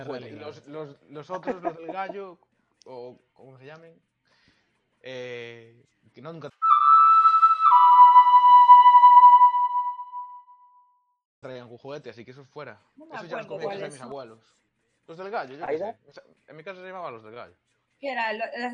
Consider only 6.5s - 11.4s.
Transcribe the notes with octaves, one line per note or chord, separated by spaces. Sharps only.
E6
D6
E6
D6
B5